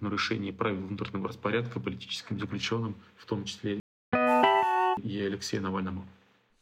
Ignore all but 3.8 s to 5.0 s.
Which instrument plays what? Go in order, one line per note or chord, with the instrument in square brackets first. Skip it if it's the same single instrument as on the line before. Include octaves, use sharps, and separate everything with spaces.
[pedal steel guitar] B3 D#5
[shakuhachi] A5
[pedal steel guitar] G4 E5 B5
F#4